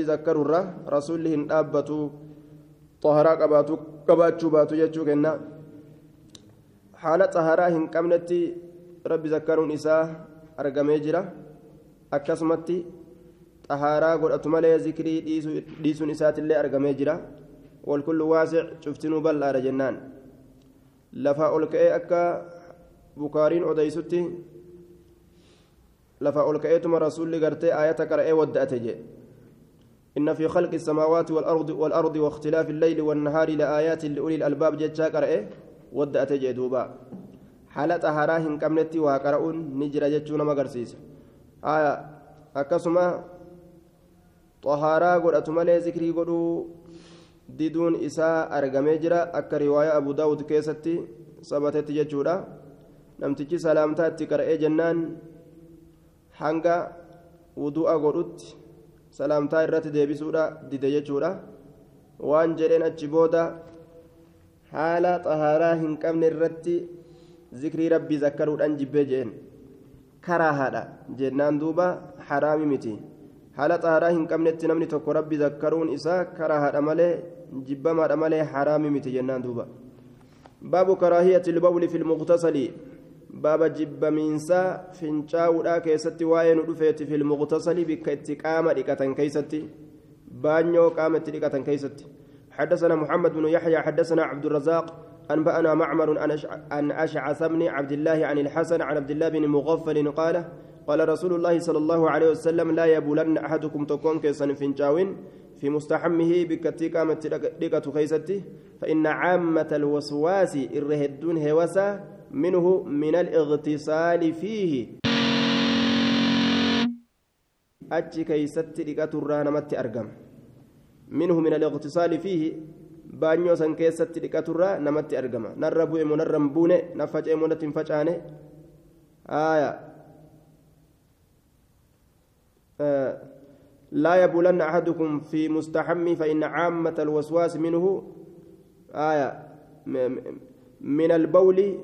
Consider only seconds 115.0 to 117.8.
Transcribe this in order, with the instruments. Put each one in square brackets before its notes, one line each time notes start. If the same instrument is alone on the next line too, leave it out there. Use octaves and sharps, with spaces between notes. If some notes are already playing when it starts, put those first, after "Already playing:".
[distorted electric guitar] A#3 C#4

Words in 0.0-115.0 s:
zakkarurra rasuulli hin dhaabbatu xaharaa qabaatu qabaachuu baatu jechuu kenna rabbi zakkaruun isaa argamee jira akkasumatti xahaaraa godhatu malee zikrii dhiisuun isaatillee argamee jira walkullu waasic cuftinuu bal'aadha jennaan lafaa ol ka'ee akka bukaariin odeysutti lafaa ol ka'eetuma rasuulli gartee aayata qara'ee wadda'ate jedhe إن في خلق السماوات والأرض والأرض واختلاف الليل والنهار لآيات لأولي الألباب جتشا قرأه ودأت جدوبا haala xaharaa hin qabnetti waa qara'uun ni jira jechuu nama agarsiisa. Akkasuma xahaaraa godhatu malee zikrii godhuu diduun isaa argamee jira. Akka riwaayaa abu daawud keessatti sabatetti jechuudha. Namtichi salaamtaa itti qara'ee jennaan hanga wudu'a godhutti salaamtaa irratti deebisuudha dide jechuudha. Waan jedheen achi booda haala xahaaraa hin qabne irratti zikrii rabbii zakkaruudhaan jibbee jeen karaahaadha jennaan duuba haraami miti haala xaaraa hin qabnetti namni tokko rabbi zakkaruun isaa karaahaadha malee jibbamaadha malee haraami miti jennaan duuba baabu karaahiyati ilbawli fi lmuqtasali baaba jibbamiinsaa fincaa'uudhaa keessatti waa'ee nu dhufeeti fil muqtasali bikka itti qaama dhiqatan keeysatti baanyoo qaama itti dhiqatan keeysatti حدثنا محمد بن يحيى حدثنا عبد الرزاق أنبأنا معمر عن أشعث بن عبد الله عن الحسن عن عبد الله بن مغفل قال قال رسول الله صلى الله عليه وسلم لا يبولن أحدكم تكون كيسا فنجاوين في مستحمه بكتي قامت دقة خيستي فإن عامة الوسواس الرهدون هوسا منه من الاغتصال فيه